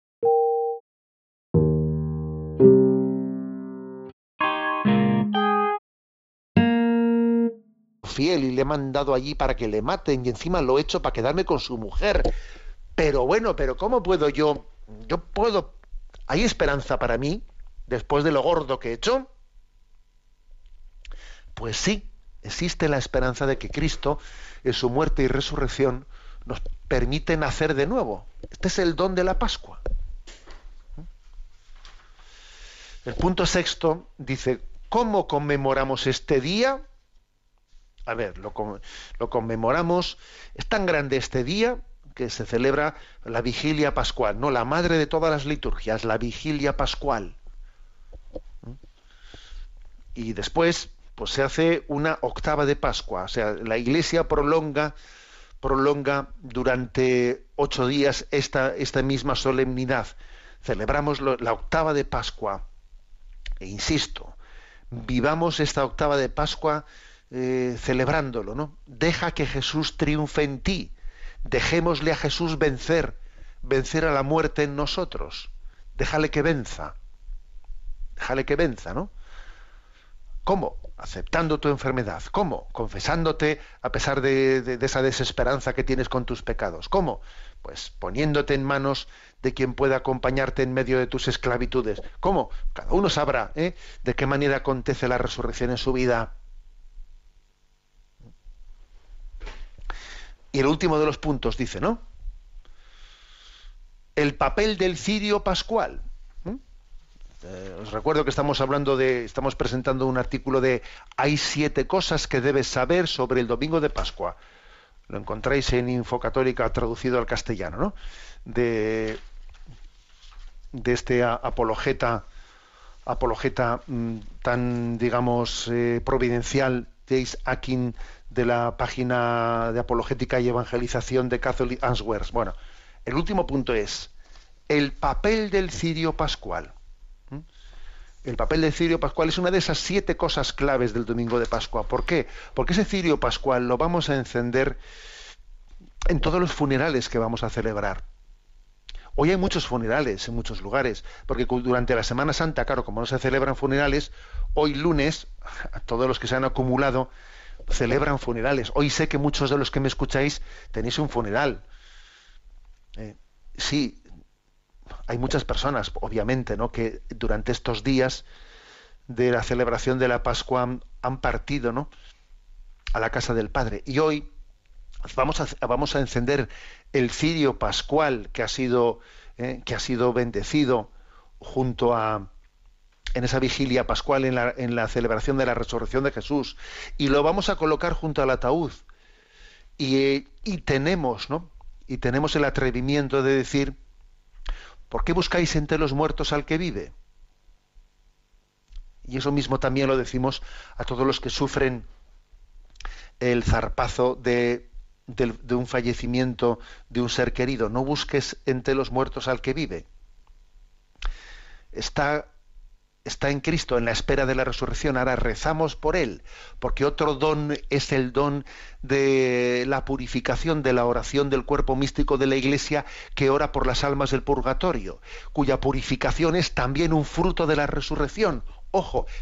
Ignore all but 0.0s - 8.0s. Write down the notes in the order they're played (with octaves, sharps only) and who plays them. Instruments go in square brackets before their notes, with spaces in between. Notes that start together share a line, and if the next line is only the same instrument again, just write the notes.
[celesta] A#4 G5
[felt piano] D#2
C3 G3
[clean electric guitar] D#4 G4 [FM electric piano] C6 C#6 G#6
[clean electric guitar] C#2 A#2 A#3 [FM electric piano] G#3
[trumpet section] G#4 [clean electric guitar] G5
[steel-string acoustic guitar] A#3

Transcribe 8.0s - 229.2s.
fiel y le he mandado allí para que le maten y encima lo he hecho para quedarme con su mujer. Pero bueno, pero ¿cómo puedo yo? Yo puedo... ¿Hay esperanza para mí después de lo gordo que he hecho? Pues sí, existe la esperanza de que Cristo, en su muerte y resurrección, nos permite nacer de nuevo. Este es el don de la Pascua. El punto sexto dice, ¿cómo conmemoramos este día? A ver, lo, conmemoramos, es tan grande este día que se celebra la vigilia pascual, no la madre de todas las liturgias, la vigilia pascual. Y después, pues se hace una octava de Pascua, o sea, la iglesia prolonga prolonga durante ocho días esta, misma solemnidad. Celebramos la octava de Pascua. E insisto, vivamos esta octava de Pascua eh, celebrándolo, ¿no? Deja que Jesús triunfe en ti. Dejémosle a Jesús vencer, vencer a la muerte en nosotros. Déjale que venza. Déjale que venza, ¿no? ¿Cómo? Aceptando tu enfermedad. ¿Cómo? Confesándote a pesar de, esa desesperanza que tienes con tus pecados. ¿Cómo? Pues poniéndote en manos de quien pueda acompañarte en medio de tus esclavitudes. ¿Cómo? Cada uno sabrá ¿eh? de qué manera acontece la resurrección en su vida. Y el último de los puntos dice, ¿no? El papel del cirio pascual. Eh, os recuerdo que estamos hablando de, estamos presentando un artículo de Hay siete cosas que debes saber sobre el domingo de Pascua. Lo encontráis en Infocatólica traducido al castellano, ¿no? De, de este apologeta, apologeta mmm, tan, digamos, eh, providencial, Jace Akin, de la página de apologética y evangelización de Catholic Answers. Bueno, el último punto es el papel del cirio pascual el papel del cirio pascual es una de esas siete cosas claves del domingo de Pascua. ¿Por qué? Porque ese cirio pascual lo vamos a encender en todos los funerales que vamos a celebrar. Hoy hay muchos funerales en muchos lugares, porque durante la Semana Santa, claro, como no se celebran funerales, hoy lunes, todos los que se han acumulado celebran funerales. Hoy sé que muchos de los que me escucháis tenéis un funeral. Eh, sí, hay muchas personas, obviamente, ¿no? que durante estos días de la celebración de la Pascua han, partido ¿no? a la casa del Padre. Y hoy vamos a, encender el cirio pascual que ha sido, eh, que ha sido bendecido junto a en esa vigilia pascual en la, en la celebración de la resurrección de Jesús y lo vamos a colocar junto al ataúd y, y tenemos no y tenemos el atrevimiento de decir ¿Por qué buscáis entre los muertos al que vive? Y eso mismo también lo decimos a todos los que sufren el zarpazo de, de, de, un fallecimiento de un ser querido. No busques entre los muertos al que vive. Está, está en Cristo en la espera de la resurrección, ahora rezamos por él, porque otro don es el don de la purificación de la oración del cuerpo místico de la Iglesia que ora por las almas del purgatorio, cuya purificación es también un fruto de la resurrección. Ojo,